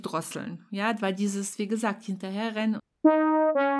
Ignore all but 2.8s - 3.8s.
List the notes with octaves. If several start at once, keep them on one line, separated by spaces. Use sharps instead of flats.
D#4
C#4